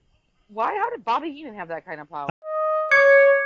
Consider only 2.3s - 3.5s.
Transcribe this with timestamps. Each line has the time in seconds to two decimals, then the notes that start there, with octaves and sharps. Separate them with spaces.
2.45 D#5
2.91 C#5 D6 G#6 C#7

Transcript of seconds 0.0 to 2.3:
Why? How did Bobby Heenan have that kind of power?